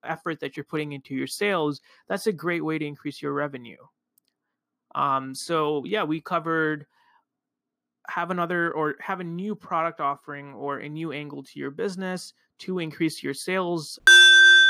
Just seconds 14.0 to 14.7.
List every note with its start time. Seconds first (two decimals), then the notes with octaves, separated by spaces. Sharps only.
14.07 G6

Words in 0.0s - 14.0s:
effort that you're putting into your sales, that's a great way to increase your revenue. Um, so yeah, we covered have another or have a new product offering or a new angle to your business to increase your sales,